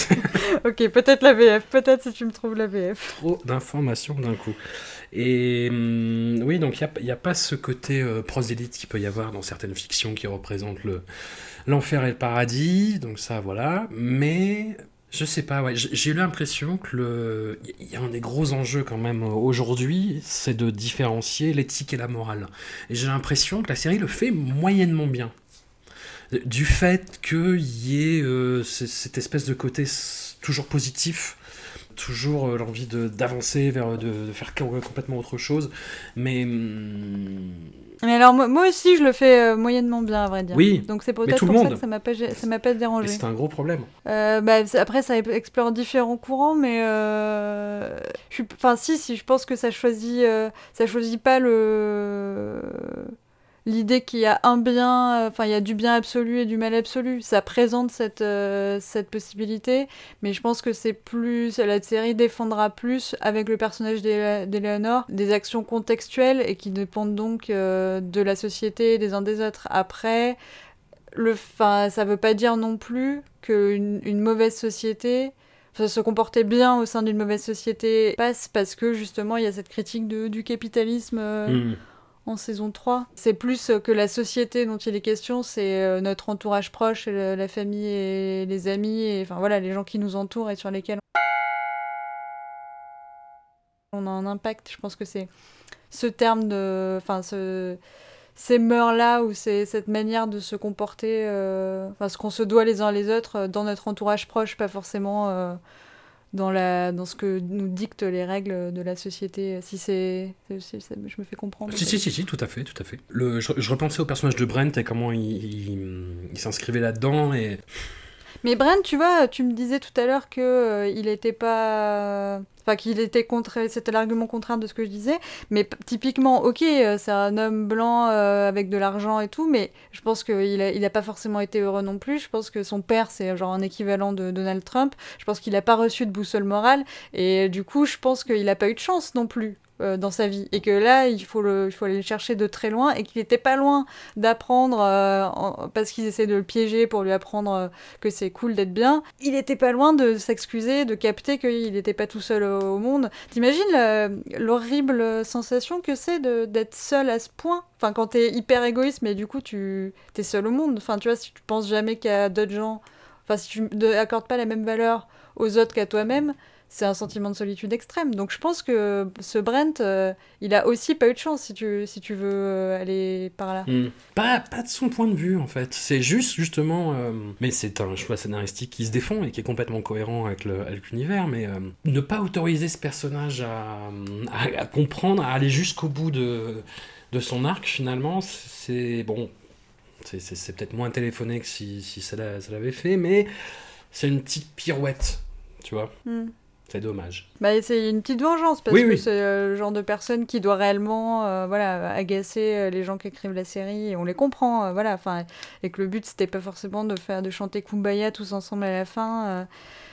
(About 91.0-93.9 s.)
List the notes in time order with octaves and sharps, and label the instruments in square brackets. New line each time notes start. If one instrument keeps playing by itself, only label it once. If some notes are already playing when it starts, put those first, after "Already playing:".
[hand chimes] F5 G#5 F6 F#6 C7 C#7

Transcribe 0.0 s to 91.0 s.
Ok, peut-être la VF, peut-être si tu me trouves la VF. Trop d'informations d'un coup. Et hum, oui, donc il n'y a, pas ce côté euh, prosélyte qu'il peut y avoir dans certaines fictions qui représentent le l'enfer et le paradis. Donc ça, voilà. Mais je sais pas, j'ai eu l'impression que le, y a un des gros enjeux quand même euh, aujourd'hui, c'est de différencier l'éthique et la morale. Et j'ai l'impression que la série le fait moyennement bien. Du fait qu'il y ait euh, cette espèce de côté toujours positif, toujours euh, l'envie de- d'avancer vers de, de faire co- complètement autre chose, mais hum, Mais alors, moi, aussi, je le fais euh, moyennement bien, à vrai dire. Oui, Donc c'est peut-être pour ça que ça m'a pas, ça m'a pas dérangé. c'est un gros problème. Euh, bah, après, ça explore différents courants, mais euh, je suis, enfin, si, si, je pense que ça choisit, ça choisit pas le l'idée qu'il y a un bien, euh, enfin, il y a du bien absolu et du mal absolu. Ça présente cette euh, cette possibilité, mais je pense que c'est plus la série défendra plus avec le personnage d'Ele- d'Eleanor des actions contextuelles et qui dépendent donc euh, de la société et des uns des autres. Après le, fin, ça veut pas dire non plus qu'une une mauvaise société, se comporter bien au sein d'une mauvaise société passe parce que justement il y a cette critique de, du capitalisme Hum. En saison 3. C'est plus euh, que la société dont il est question, c'est euh, notre entourage proche, la famille et les amis, enfin voilà, les gens qui nous entourent et sur lesquels